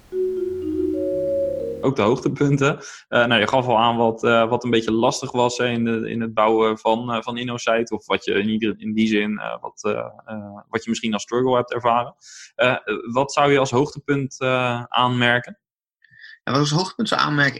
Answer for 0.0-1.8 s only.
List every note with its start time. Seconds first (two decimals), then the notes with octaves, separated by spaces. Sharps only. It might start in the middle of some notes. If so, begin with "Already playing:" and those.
0.12 A3 F#4
0.29 A3
0.37 F4
0.45 F2
0.61 F2 D#4
0.72 F#4
0.77 F2 F4
0.94 F2 C#5
1.10 D#3 C#5
1.26 A3 C#5
1.43 C4 C5
1.59 A3 A#4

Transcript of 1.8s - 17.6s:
ook de hoogtepunten. nou, je gaf al aan wat, wat een beetje lastig was hè, in, de, in het bouwen van, van InnoSite. Of wat je in, ieder, in die zin, wat, wat je misschien als struggle hebt ervaren. wat zou je als hoogtepunt aanmerken? Ja, wat als hoogtepunt zou aanmerken